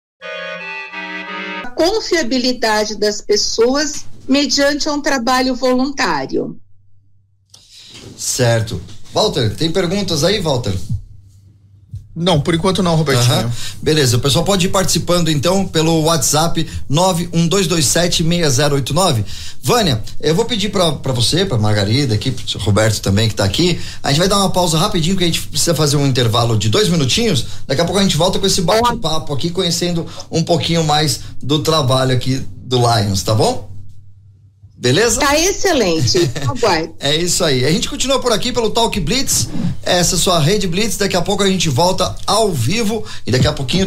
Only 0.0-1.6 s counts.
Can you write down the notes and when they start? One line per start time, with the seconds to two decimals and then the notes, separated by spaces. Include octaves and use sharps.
0.22 F3 B4 C#5 D#5 C#6
0.59 G4 G#5 A5
0.92 F#3 D#4 G4 E5 G#5
1.27 F#3 G3 D#4 F#4 G#4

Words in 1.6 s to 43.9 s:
confiabilidade das pessoas mediante um trabalho voluntário. Certo. Walter, tem perguntas aí, Walter? Não, por enquanto não, Robertinho. Aham. Beleza, o pessoal pode ir participando então pelo WhatsApp 912276089. Vânia, eu vou pedir pra você, pra Margarida aqui, pro Roberto também que tá aqui. A gente vai dar uma pausa rapidinho que a gente precisa fazer um intervalo de dois minutinhos. Daqui a pouco a gente volta com esse bate-papo aqui, conhecendo um pouquinho mais do trabalho aqui do Lions, tá bom? Beleza? Tá excelente. Aguardo. É isso aí. A gente continua por aqui pelo Talk Blitz. Essa é a sua rede Blitz. Daqui a pouco a gente volta ao vivo e daqui a pouquinho